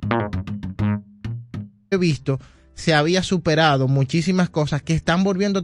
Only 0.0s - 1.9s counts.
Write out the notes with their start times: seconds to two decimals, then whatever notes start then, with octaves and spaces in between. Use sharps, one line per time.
0.03 G#2
0.11 A#2
0.20 G#2
0.33 F#2
0.47 G#2
0.63 F#2
0.79 G#2
1.24 A#2
1.54 G#2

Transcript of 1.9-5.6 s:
he visto se había superado muchísimas cosas que están volviendo